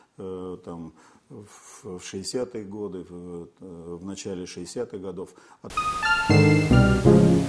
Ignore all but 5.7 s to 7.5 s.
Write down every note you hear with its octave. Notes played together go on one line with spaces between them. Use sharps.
D#6
A5 F6
G#2 D3 D#3 C7 E7
C2 B2 G3 G4 D5 F6
A1 C#3 F3 G#3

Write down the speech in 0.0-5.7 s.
там, в 60-е годы, в, в начале 60-х годов, о